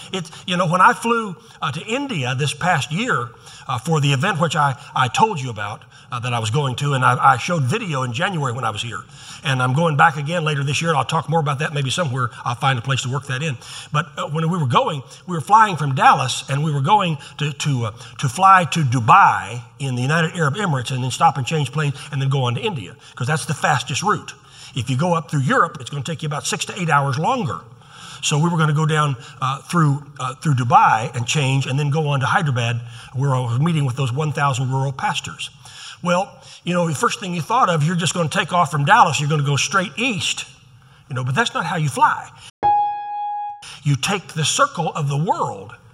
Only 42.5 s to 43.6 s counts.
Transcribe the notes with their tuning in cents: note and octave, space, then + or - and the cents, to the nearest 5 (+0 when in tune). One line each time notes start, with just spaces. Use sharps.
G#5 -10